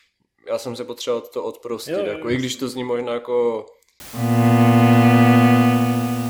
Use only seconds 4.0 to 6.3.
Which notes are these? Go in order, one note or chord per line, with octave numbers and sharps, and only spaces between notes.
A#2 B3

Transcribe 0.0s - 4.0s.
já jsem se potřeboval to odprostit, jo, jo, jako, i když to zní možná jako